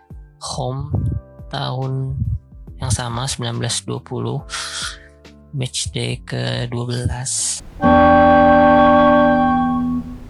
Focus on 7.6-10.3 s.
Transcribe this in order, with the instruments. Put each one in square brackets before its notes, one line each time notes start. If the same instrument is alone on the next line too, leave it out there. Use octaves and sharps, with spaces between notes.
[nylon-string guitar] E2 B3 [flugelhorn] D4 [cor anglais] G5 [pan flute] C#6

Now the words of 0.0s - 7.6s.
home tahun yang sama 1920 match day ke-12